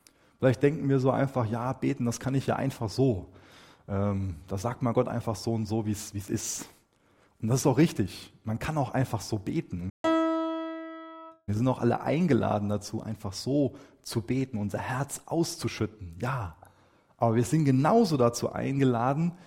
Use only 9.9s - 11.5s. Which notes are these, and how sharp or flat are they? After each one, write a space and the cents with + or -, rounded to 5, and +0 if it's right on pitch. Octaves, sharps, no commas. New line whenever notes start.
E4 -30